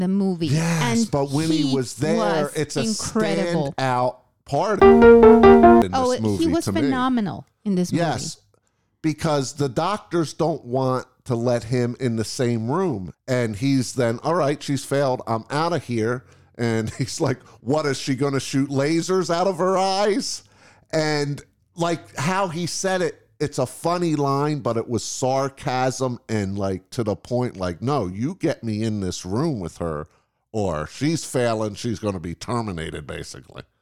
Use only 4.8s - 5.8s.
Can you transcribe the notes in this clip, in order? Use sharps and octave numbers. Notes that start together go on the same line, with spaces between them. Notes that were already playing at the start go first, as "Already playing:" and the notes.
A#3 G4
A#4
A4
G4
F4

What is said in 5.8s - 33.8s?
in this Oh, movie. he was to me. phenomenal in this movie. Yes, because the doctors don't want to let him in the same room. And he's then, all right, she's failed. I'm out of here. And he's like, what is she going to shoot lasers out of her eyes? And like how he said it, it's a funny line, but it was sarcasm and like to the point, like, no, you get me in this room with her, or she's failing. She's going to be terminated, basically